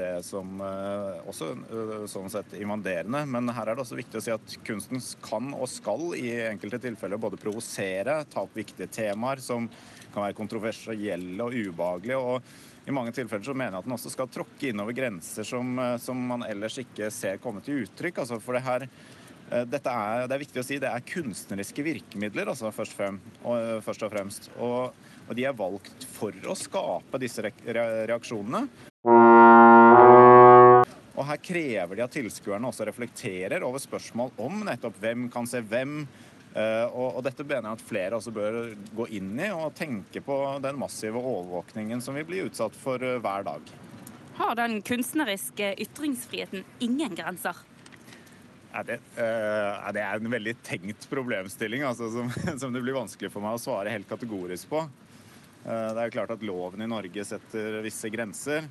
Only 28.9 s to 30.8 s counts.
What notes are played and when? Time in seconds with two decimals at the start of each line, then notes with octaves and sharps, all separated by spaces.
29.07 A#2
29.92 B2